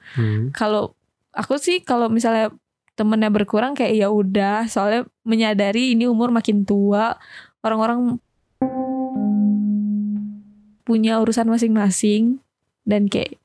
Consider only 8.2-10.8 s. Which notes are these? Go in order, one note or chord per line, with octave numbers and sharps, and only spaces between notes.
C4
G#3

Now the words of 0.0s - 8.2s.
Hmm. Kalau aku sih kalau misalnya temennya berkurang kayak ya udah, soalnya menyadari ini umur makin tua, orang-orang